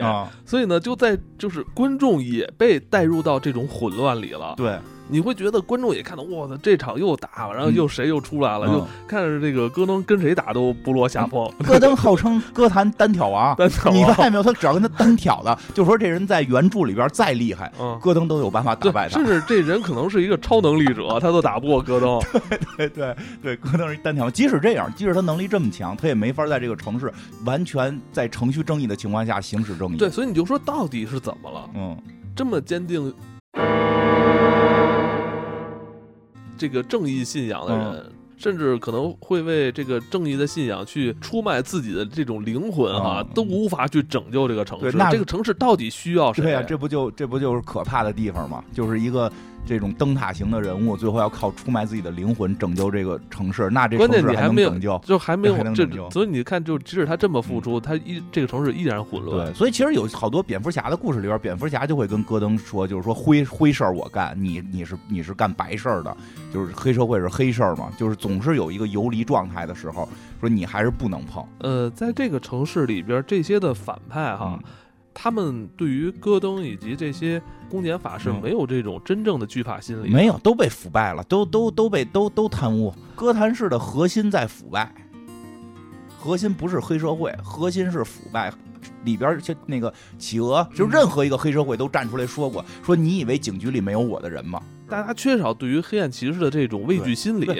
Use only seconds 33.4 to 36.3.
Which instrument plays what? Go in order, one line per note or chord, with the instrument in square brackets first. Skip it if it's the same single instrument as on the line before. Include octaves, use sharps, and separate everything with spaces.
[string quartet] D#2 A2 D#3 E3 G3